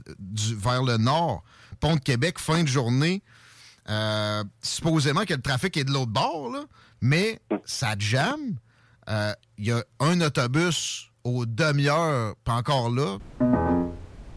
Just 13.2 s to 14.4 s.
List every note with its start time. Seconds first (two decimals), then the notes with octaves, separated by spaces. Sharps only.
13.40 B2
13.53 E2
13.65 F2